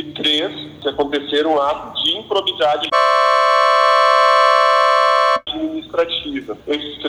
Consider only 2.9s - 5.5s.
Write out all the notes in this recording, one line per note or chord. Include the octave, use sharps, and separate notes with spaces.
C5 D5 E5 C#6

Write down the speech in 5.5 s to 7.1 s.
administrativa. Esses,